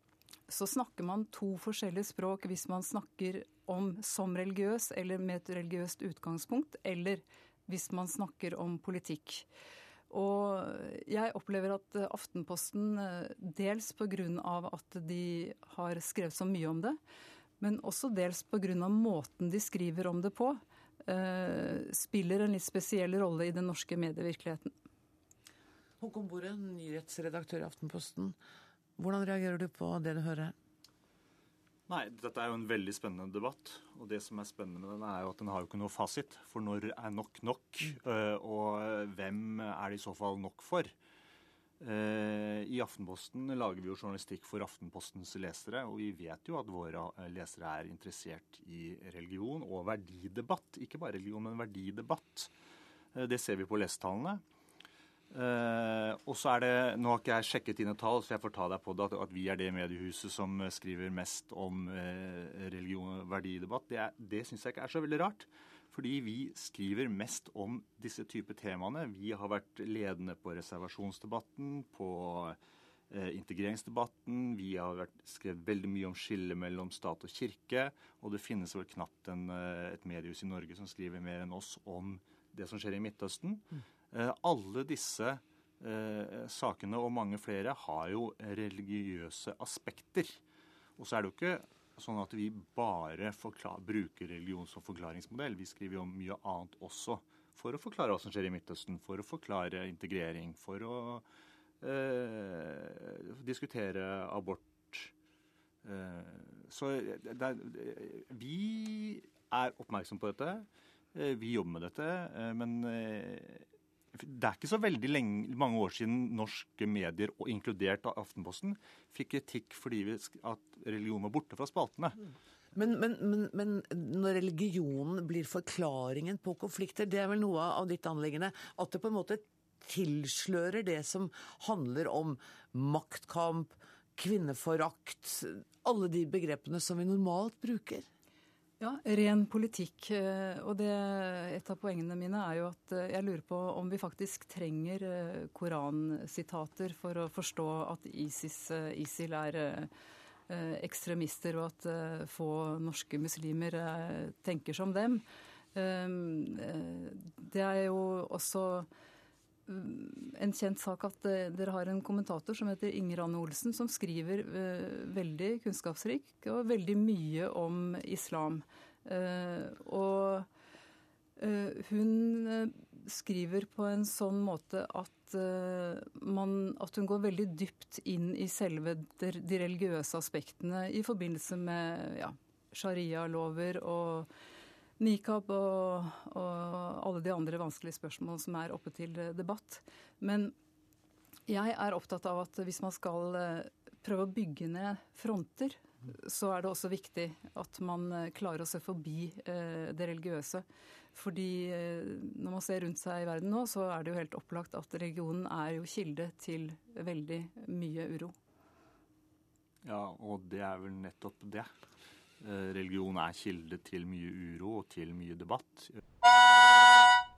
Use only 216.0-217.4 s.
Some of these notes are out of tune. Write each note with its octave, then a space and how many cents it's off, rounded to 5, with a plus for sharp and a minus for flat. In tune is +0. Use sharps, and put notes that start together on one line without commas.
F#5 -10 B5 -20